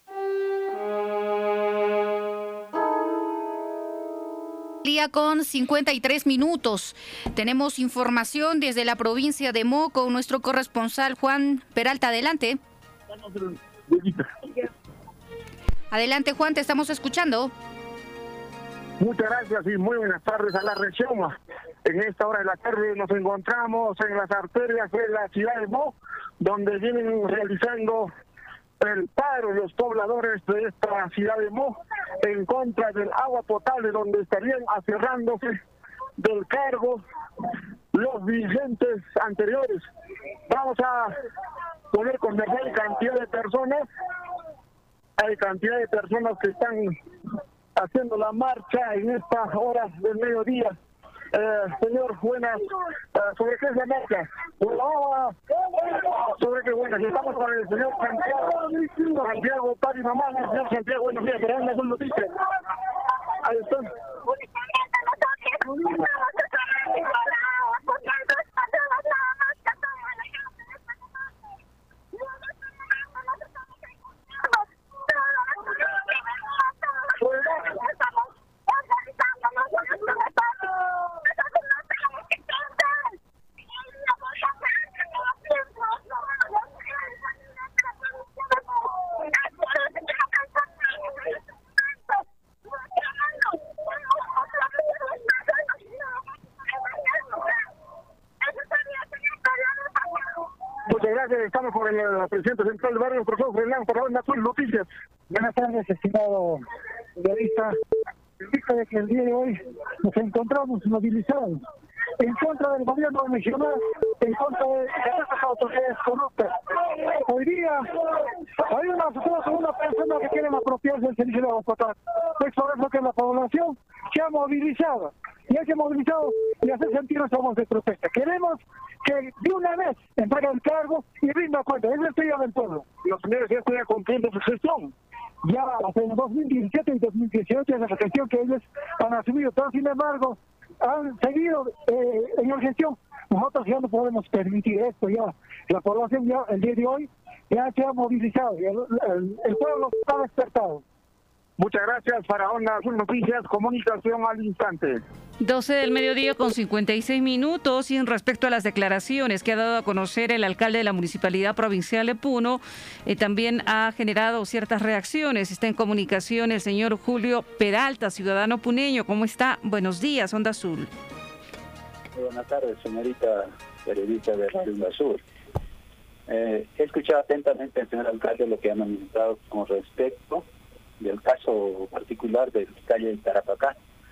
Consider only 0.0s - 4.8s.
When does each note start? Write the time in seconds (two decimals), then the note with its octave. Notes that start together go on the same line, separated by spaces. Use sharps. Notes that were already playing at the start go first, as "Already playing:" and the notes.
0.10 G4
0.74 G#3
2.73 D#4 E4 G#4 A4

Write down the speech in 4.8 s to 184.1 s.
día con 53 minutos. Tenemos información desde la provincia de Moco, nuestro corresponsal Juan Peralta. Adelante. Adelante, Juan, te estamos escuchando. Muchas gracias y muy buenas tardes a la región. En esta hora de la tarde nos encontramos en las arterias de la ciudad de Mo, donde vienen realizando el paro los pobladores de esta ciudad de Mo en contra del agua potable, donde estarían aferrándose del cargo los dirigentes anteriores. Vamos a poner con mejor cantidad de personas. Hay cantidad de personas que están haciendo la marcha en estas horas del mediodía. Eh, señor, buenas. Eh, ¿Sobre qué es la marcha? sobre qué buenas. Estamos con el señor Santiago, Santiago, padre y mamá. Señor Santiago, buenos días. Pero una noticia. Ahí están. Muchas gracias. Estamos con el presidente central del barrio, profesor Fernando, para Onda Azul Noticias. Buenas tardes, estimado periodista. En vista de que el día de hoy nos encontramos movilizados en contra del gobierno nacional, en contra de, estas autoridades corruptas. Hoy día hay una, una persona que quiere apropiarse del servicio de agua potable. Es eso que la población se ha movilizado y que movilizado y hacer sentir nuestra voz de protesta. Queremos que de una vez entregue el cargo y rinda cuenta. Es el estudio del pueblo. Los señores ya están cumpliendo su gestión. Ya en 2017 y 2018 es la gestión que ellos han asumido, pero sin embargo han seguido eh, en la gestión. Nosotros ya no podemos permitir esto, ya la población ya el día de hoy ya se ha movilizado, el, el pueblo está despertado. Muchas gracias para Onda Azul Noticias, comunicación al instante. 12 del mediodía con 56 minutos y en respecto a las declaraciones que ha dado a conocer el alcalde de la Municipalidad Provincial de Puno, eh, también ha generado ciertas reacciones. Está en comunicación el señor Julio Peralta, ciudadano puneño. ¿Cómo está? Buenos días, Onda Azul. buenas tardes, señorita periodista de Radio Onda Azul. Eh, he escuchado atentamente al señor alcalde lo que ha manifestado con respecto del caso particular del calle de Tarapacá,